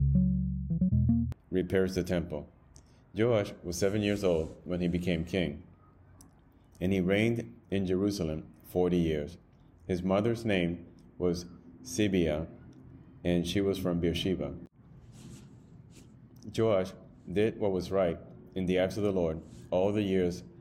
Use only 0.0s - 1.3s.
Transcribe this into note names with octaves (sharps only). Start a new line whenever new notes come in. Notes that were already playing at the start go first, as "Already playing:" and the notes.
Already playing: C#2 C#3
F#3
E3
F#3
E2 B2 G#3
A#3